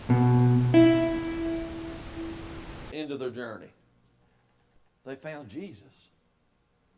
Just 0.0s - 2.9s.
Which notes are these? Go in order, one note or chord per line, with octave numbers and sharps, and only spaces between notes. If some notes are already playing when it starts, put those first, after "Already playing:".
B2
E4